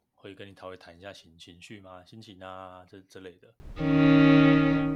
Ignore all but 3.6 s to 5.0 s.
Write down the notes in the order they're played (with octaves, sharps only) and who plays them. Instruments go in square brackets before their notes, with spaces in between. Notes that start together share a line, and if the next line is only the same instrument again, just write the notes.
[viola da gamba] D#3 C#4